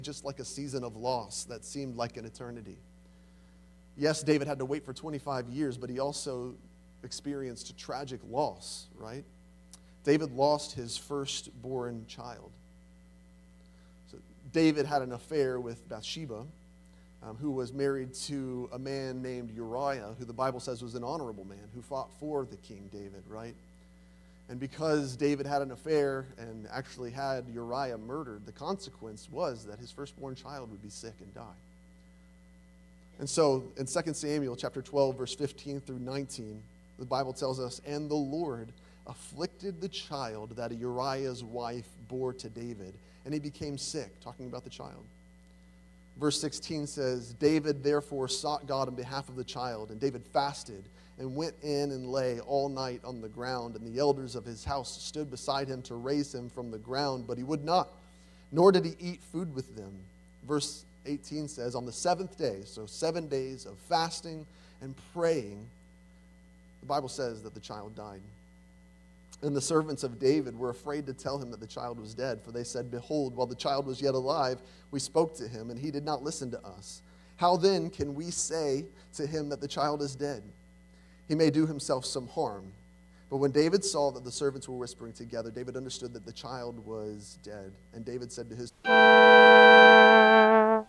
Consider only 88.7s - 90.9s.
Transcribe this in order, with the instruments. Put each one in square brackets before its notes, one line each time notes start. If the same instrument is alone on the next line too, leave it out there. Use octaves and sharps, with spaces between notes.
[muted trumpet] A3 [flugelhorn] B4 [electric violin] G5